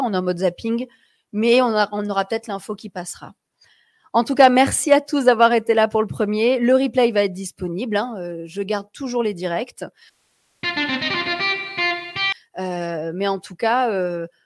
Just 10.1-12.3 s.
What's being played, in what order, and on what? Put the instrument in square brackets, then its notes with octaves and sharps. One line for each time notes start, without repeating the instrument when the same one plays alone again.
[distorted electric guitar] F4
D4
C4
D#4
G4
F4
F4
G4
F4
G4